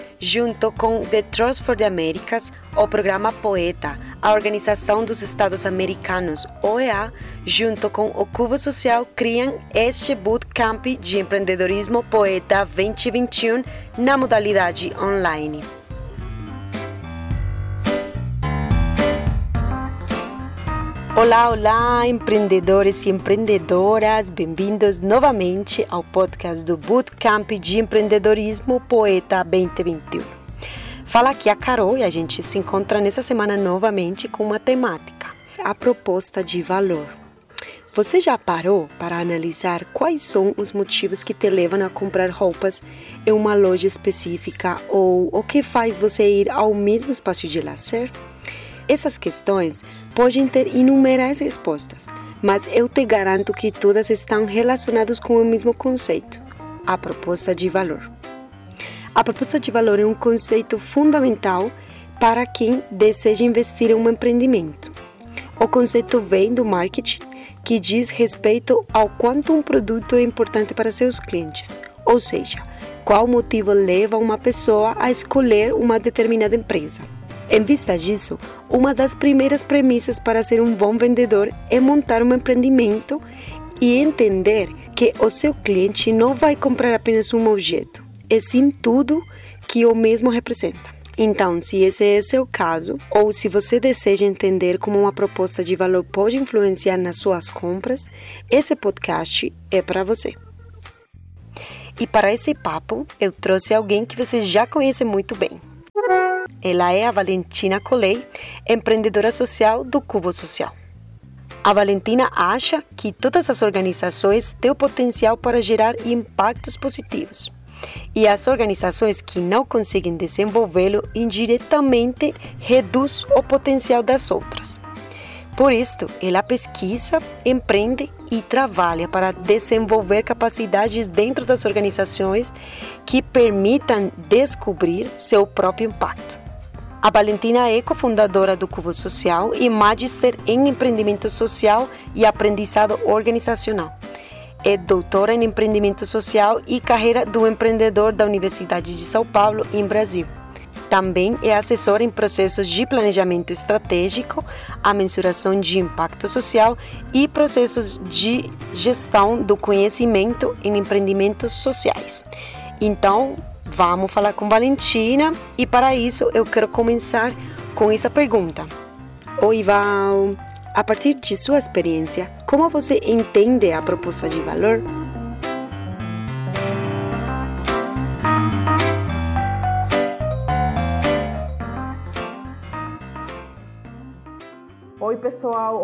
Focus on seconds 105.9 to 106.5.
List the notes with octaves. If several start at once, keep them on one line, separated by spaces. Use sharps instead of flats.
G#4
B4
F#4